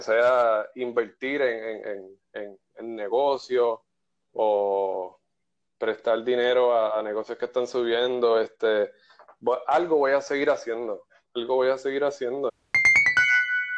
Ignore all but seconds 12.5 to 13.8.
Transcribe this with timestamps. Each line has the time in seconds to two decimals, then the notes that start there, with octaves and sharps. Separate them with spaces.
12.75 C7
12.85 C7
12.96 C#7
13.06 B6
13.17 F#6